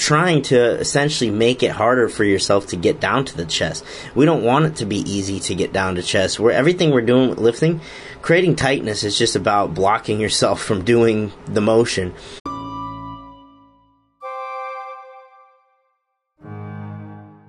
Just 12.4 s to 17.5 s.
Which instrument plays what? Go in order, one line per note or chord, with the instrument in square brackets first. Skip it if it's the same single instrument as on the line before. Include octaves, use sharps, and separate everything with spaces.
[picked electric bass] A1 C#4 [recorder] B5 [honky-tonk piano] D6
[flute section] C5 G5 D6
[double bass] G#2 D#3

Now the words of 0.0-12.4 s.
trying to essentially make it harder for yourself to get down to the chest. We don't want it to be easy to get down to chest. Where everything we're doing with lifting, creating tightness is just about blocking yourself from doing the motion.